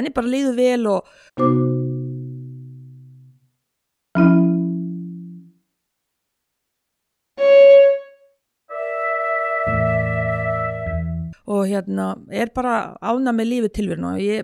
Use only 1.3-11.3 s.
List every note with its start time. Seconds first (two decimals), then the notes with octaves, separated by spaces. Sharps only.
1.37 C3 B3 D#4 F#4 C5 D6
4.15 F3 C#4 E4
7.39 C#5
8.70 A#4 D5 E5
9.67 E2 A2
10.86 E2